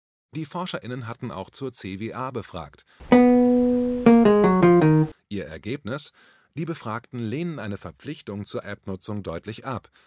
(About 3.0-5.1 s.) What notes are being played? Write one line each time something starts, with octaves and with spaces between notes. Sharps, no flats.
B3
A#3
G#3
F#3
F3
D#3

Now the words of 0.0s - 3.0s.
Die ForscherInnen hatten auch zur CWA befragt.